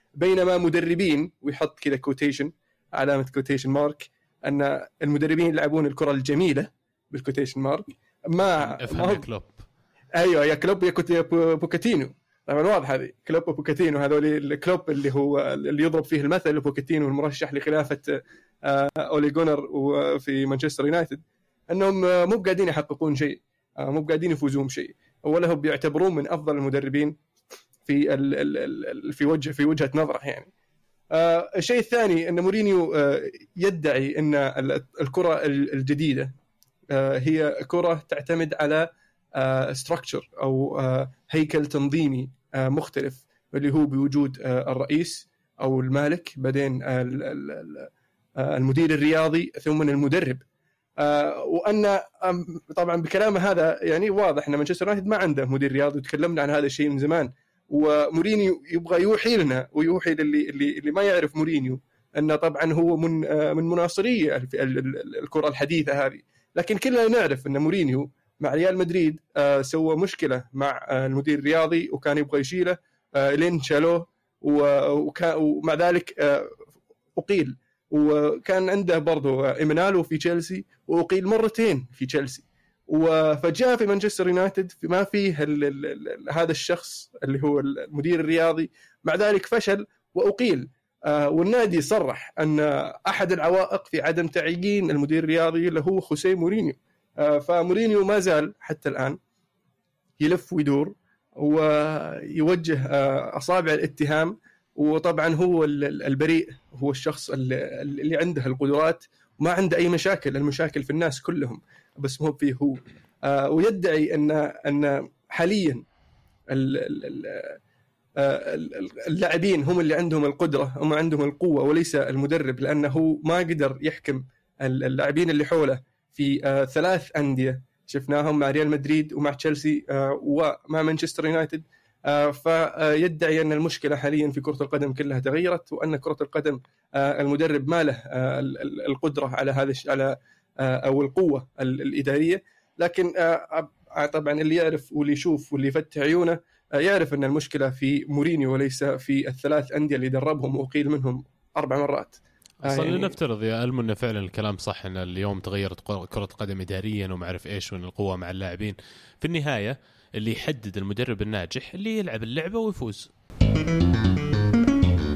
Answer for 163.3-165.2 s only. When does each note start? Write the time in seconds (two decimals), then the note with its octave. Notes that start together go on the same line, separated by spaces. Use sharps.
163.41 G#1
163.55 D#3
163.67 E3
163.80 F2
163.93 A2
164.04 F#2
164.16 D3
164.33 G#2
164.53 A#3
164.67 C#4
164.82 F2
164.97 D2